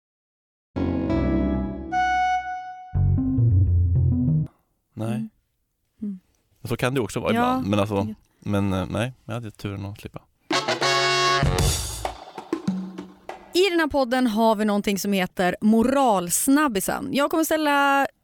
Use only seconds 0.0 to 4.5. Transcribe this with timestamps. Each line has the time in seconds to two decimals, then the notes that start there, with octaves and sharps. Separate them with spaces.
0.76 F#1 F2 C4 C#4
1.10 C2 D4 E4 G#5
1.93 F#5
2.95 F#1
3.18 C4
3.37 A#2
3.51 F#2
3.67 F2
3.95 C3
4.12 B3
4.27 D#3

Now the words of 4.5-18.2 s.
Nej. Mm. Mm. Så kan det också vara Ja, ibland. Men, alltså, men eh, nej, jag hade turen att slippa. I den här podden har vi någonting som heter moralsnabbisen. Jag kommer ställa